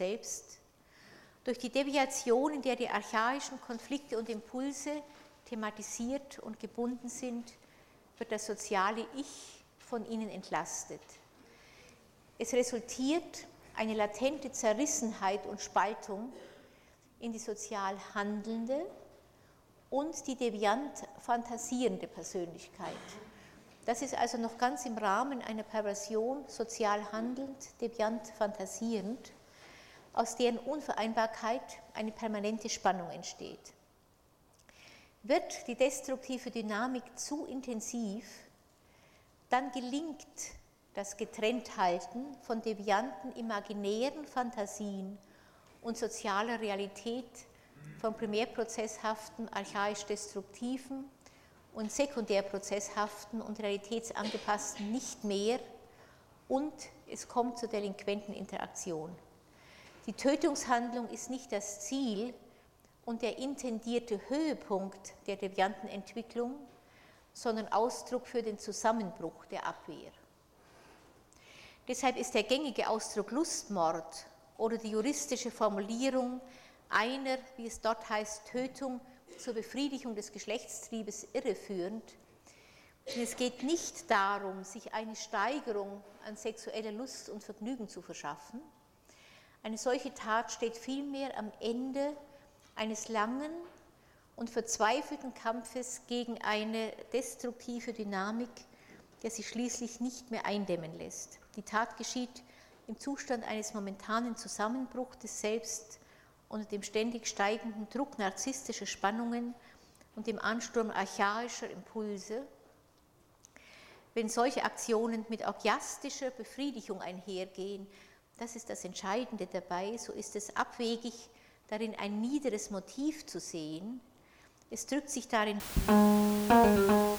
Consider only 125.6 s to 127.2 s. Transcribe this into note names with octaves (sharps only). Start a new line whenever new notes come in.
G3
G#3
A#3
G#3
G3
G#3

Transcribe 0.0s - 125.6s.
Selbst durch die Deviation, in der die archaischen Konflikte und Impulse thematisiert und gebunden sind, wird das soziale Ich von ihnen entlastet. Es resultiert eine latente Zerrissenheit und Spaltung in die sozial Handelnde und die deviant fantasierende Persönlichkeit. Das ist also noch ganz im Rahmen einer Perversion, sozial handelnd, deviant fantasierend, aus deren Unvereinbarkeit eine permanente Spannung entsteht. Wird die destruktive Dynamik zu intensiv, dann gelingt das Getrennthalten von devianten imaginären Fantasien und sozialer Realität von primärprozesshaften, archaisch-destruktiven und sekundärprozesshaften und realitätsangepassten nicht mehr und es kommt zur delinquenten Interaktion. Die Tötungshandlung ist nicht das Ziel und der intendierte Höhepunkt der devianten Entwicklung, sondern Ausdruck für den Zusammenbruch der Abwehr. Deshalb ist der gängige Ausdruck Lustmord oder die juristische Formulierung einer, wie es dort heißt, Tötung zur Befriedigung des Geschlechtstriebes irreführend. es geht nicht darum, sich eine Steigerung an sexueller Lust und Vergnügen zu verschaffen. Eine solche Tat steht vielmehr am Ende eines langen und verzweifelten Kampfes gegen eine destruktive Dynamik, der sich schließlich nicht mehr eindämmen lässt. Die Tat geschieht im Zustand eines momentanen Zusammenbruchs des Selbst unter dem ständig steigenden Druck narzisstischer Spannungen und dem Ansturm archaischer Impulse. Wenn solche Aktionen mit orgiastischer Befriedigung einhergehen, das ist das Entscheidende dabei, so ist es abwegig, darin ein niederes Motiv zu sehen. Es drückt sich darin